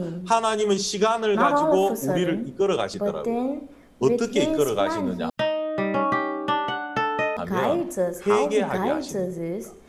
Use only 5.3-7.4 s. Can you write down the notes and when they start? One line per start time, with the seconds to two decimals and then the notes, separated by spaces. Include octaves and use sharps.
5.39 D#4
5.78 G3
5.94 C#4
6.12 G4
6.48 D4
6.68 F#5
6.96 A4
7.19 D#5